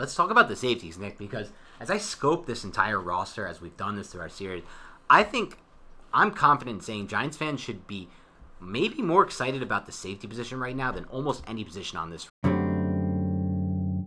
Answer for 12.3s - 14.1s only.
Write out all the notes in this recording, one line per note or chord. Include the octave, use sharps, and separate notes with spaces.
F#2 D3 G3 A3 C4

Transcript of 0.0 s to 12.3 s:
Let's talk about the safeties, Nick, because as I scope this entire roster, as we've done this through our series, I think I'm confident in saying Giants fans should be maybe more excited about the safety position right now than almost any position on this